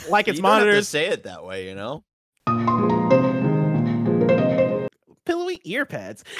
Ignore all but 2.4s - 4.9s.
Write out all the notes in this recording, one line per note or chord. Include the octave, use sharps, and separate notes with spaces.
A#2 D#6
C6
F3 G#3
A#5
C3 C5
D#3 G#3
A#2
F3 G#3
A#4
C5
C3 D#5
C5
G#3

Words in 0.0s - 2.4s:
Like its you monitors. say it that way, you know.